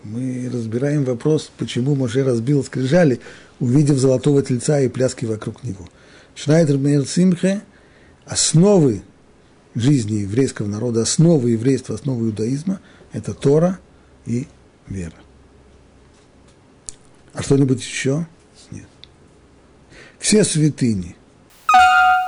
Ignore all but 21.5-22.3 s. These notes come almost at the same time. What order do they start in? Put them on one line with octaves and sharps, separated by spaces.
D#6 F#5 F6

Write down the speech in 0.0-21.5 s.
Мы разбираем вопрос, почему Моше разбил скрижали, увидев золотого тельца и пляски вокруг него. Начинает Рабмейр Симхе основы жизни еврейского народа, основы еврейства, основы иудаизма– это Тора и вера. А что-нибудь еще? Нет. Все святыни,